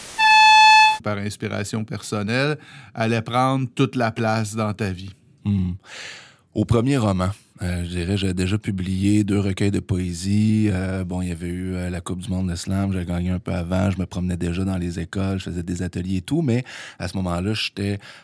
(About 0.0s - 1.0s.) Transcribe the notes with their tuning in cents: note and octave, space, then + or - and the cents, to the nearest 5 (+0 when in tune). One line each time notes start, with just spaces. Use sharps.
A5 -25